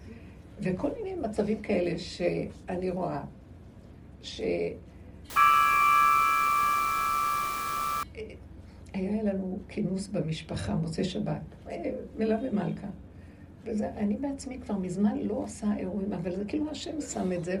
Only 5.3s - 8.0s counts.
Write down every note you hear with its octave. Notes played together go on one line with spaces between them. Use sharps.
C#6 D6 E6 G#6 D7